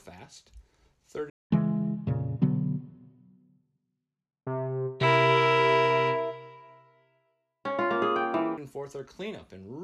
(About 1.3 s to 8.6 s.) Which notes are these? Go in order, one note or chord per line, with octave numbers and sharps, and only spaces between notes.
C#3 E3 G#3
F2 A#2 C#3
B2 D3 F#3 B3
C3
C3 E4 A#4
C#4
F4
A#3
G#4
G5
E3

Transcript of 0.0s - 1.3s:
fast. Third